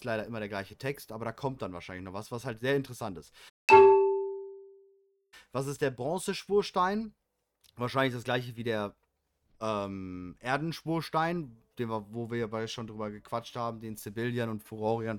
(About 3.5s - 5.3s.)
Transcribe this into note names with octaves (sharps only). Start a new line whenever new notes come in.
G4 A5 E7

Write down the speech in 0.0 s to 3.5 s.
leider immer der gleiche Text, aber da kommt dann wahrscheinlich noch was, was halt sehr interessant ist.